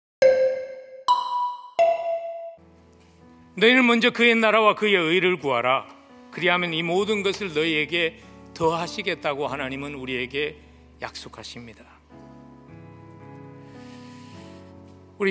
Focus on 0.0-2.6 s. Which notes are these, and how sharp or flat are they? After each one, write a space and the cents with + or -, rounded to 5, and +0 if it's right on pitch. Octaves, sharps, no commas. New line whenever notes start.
C5 -5
B5 -10
E5 +25